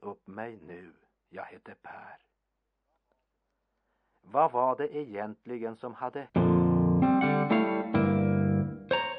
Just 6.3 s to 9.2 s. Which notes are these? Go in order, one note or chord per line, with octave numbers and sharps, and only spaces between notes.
F2 A#2 D3 F3
G3 C4
D3 G3 F#5
G3 A3 E4 C#5 F5
D2 G2 A#3 E4
C5 C#5 A#5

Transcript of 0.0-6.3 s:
upp mig nu. Jag heter Per. Vad var det egentligen som hade